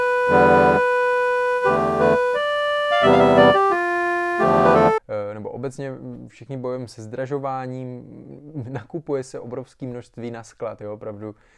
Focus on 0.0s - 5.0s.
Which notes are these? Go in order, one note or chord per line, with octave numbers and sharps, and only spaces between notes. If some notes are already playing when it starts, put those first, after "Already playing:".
Already playing: B4
E2 D3 G3 B3
E2 D3 A3 G4
B4
D5
F5
E2 C3 G3 B3 E5
F5
E5
D5
G4
F4
E2 D3 F3 A3 G4
B4
A4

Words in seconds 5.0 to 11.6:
eh, nebo obecně všichni bojujeme se zdražováním, nakupuje se obrovské množství na sklad, jo, opravdu,